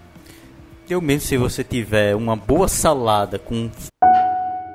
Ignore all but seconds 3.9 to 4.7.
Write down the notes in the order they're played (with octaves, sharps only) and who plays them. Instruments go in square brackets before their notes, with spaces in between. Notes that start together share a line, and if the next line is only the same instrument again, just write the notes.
[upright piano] F#5